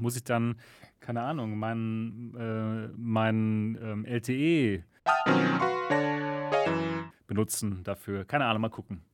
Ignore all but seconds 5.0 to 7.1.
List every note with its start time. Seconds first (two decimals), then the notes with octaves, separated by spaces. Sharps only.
5.06 E5 F#5 G5 A5 D#6 F6
5.26 B2 D#3 F3 F#3 C4 C#4
5.60 F#4 B4 F5 C6 C#6
5.90 D3 D4 C#5 D5 A5 A#6
6.52 G#4 C#5 D#5 F5 G#5
6.65 F#2 E3 E7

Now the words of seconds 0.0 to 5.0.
muss ich dann, keine Ahnung, meinen äh, mein, ähm, LTE